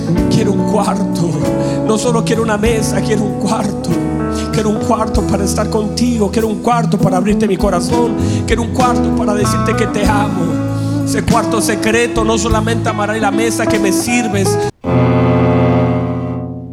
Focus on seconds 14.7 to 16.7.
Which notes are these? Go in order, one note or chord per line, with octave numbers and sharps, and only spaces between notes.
F2 B2